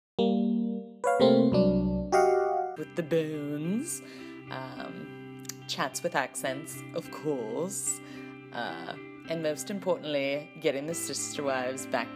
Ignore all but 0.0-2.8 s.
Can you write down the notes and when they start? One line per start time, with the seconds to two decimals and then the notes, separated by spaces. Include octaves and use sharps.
0.19 G3 A#3
1.04 B4 C#5 F5
1.20 C3 A3 A#3 C4
1.52 C2 F#3 D4
2.12 F#4 G4 D#5 F5 F#5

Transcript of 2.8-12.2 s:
with the boons. Um, chats with accents, of course, uh, and most importantly, getting the sister wives back